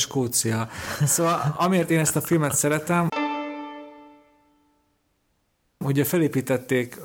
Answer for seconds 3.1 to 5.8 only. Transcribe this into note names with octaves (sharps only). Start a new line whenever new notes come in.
D4 A4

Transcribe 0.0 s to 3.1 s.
Skócia. Szóval amiért én ezt a filmet szeretem,